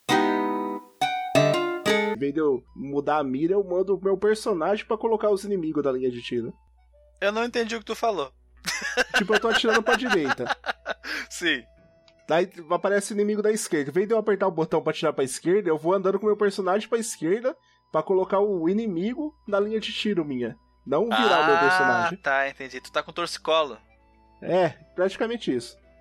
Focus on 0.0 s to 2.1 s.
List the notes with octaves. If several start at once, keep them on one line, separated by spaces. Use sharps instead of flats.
G#3 B3 D#4 E4 G4
F#5 G5
D3 G3 D#5 E5
F4
G#3 G#4 A4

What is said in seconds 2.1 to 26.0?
Em vez de eu mudar a mira, eu mando o meu personagem pra colocar os inimigos da linha de tiro. Eu não entendi o que tu falou. Tipo, eu tô atirando pra direita. Sim. Daí aparece o inimigo da esquerda. Em vez de eu apertar o botão pra tirar pra esquerda, eu vou andando com o meu personagem pra esquerda pra colocar o inimigo na linha de tiro minha. Não virar o meu ah, personagem. tá, entendi. Tu tá com torcicolo. É, praticamente isso.